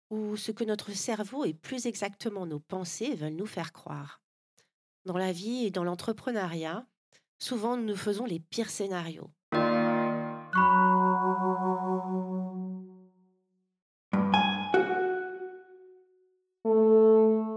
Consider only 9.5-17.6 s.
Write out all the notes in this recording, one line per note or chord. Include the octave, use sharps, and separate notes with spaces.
D#3 A#3 F4 D5
F#3 B5 C#6 F#6
G2
G#5
F#4
A3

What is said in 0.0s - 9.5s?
ce que notre cerveau et plus exactement nos pensées veulent nous faire croire. Dans la vie et dans l'entrepreneuriat, souvent nous nous faisons les pires scénarios.